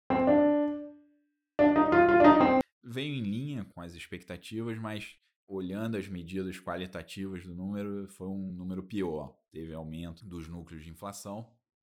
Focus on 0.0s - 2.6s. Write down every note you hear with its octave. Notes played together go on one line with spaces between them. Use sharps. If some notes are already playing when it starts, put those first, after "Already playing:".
C4
D4
D4
D#4
F4
F4
D4
D#4
C4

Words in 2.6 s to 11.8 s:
veio em linha com as expectativas, mas olhando as medidas qualitativas do número, foi um número pior. Teve aumento dos núcleos de inflação,